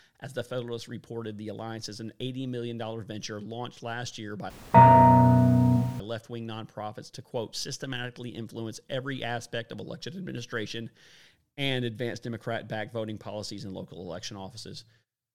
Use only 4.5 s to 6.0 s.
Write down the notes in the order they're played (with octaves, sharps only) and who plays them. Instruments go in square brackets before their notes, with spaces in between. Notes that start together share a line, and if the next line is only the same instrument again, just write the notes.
[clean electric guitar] F#2 B2 B3 E5 A#5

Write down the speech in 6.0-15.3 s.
left wing nonprofits to, quote, systematically influence every aspect of election administration and advance Democrat backed voting policies in local election offices.